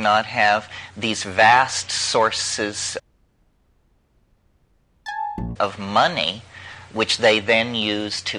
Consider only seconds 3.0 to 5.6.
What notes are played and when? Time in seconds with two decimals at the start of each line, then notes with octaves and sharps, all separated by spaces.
5.06 G#5 A5
5.38 A#1